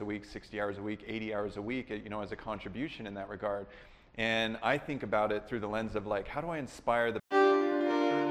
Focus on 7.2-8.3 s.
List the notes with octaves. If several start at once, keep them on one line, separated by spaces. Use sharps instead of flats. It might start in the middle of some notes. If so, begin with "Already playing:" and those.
D4 G4
F4
D4
F4
D4
F4
D4 A#4
F4
D3 D4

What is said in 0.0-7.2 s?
a week, 60 hours a week, 80 hours a week, you know, as a contribution in that regard. And I think about it through the lens of like, how do I inspire the